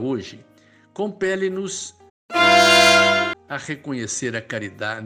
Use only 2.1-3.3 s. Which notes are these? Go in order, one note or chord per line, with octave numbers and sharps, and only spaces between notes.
G2 E4 F4 F5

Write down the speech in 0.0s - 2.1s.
hoje, compele-nos